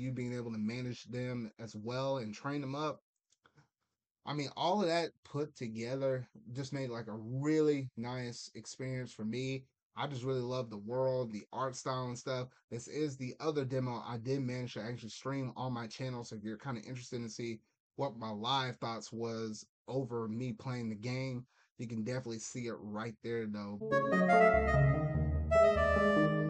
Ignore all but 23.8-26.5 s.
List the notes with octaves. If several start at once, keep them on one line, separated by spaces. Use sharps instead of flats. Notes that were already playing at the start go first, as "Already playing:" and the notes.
Already playing: C#3 A3
C#3 C#5
F#3 D#5
A3 F5
E5
C#2
D#5
C#3
D#3
D#2
D#2
G#3 E5
D#5
D#2 D5
G#3
D#3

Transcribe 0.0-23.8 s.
you being able to manage them as well and train them up. I mean, all of that put together just made like a really nice experience for me. I just really love the world, the art style and stuff. This is the other demo I did manage to actually stream on my channel. So if you're kind of interested to see what my live thoughts was over me playing the game, you can definitely see it right there though.